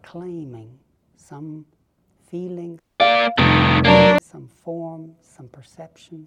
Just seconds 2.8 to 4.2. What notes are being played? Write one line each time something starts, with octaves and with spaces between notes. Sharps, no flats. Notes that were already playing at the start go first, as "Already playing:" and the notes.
A#3 D5 F5
F1 G2 D#3
F#3 A#3 D4 A#4